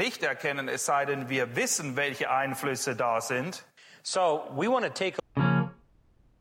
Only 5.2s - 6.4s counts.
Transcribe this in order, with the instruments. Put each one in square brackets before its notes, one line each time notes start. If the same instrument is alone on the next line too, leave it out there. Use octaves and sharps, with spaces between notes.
[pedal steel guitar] C#3 F3 A#3 C#4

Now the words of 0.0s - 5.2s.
nicht erkennen, es sei denn, wir wissen, welche Einflüsse da sind. So, we want to take